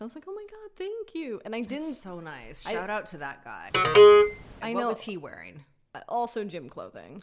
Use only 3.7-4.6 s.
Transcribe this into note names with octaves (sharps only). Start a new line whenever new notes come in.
F#3
D#3
G#3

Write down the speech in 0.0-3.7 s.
I was like, Oh my God, thank you. And I didn't, so nice. I- Shout out to that guy.